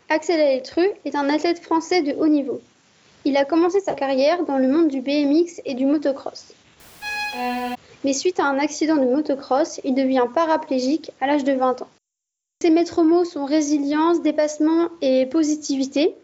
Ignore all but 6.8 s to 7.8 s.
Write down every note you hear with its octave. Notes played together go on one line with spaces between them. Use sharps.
G#5
B3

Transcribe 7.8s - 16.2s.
Mais suite à un accident de motocross, il devient paraplégique à l'âge de 20 ans. Ses maîtres mots sont résilience, dépassement et positivité.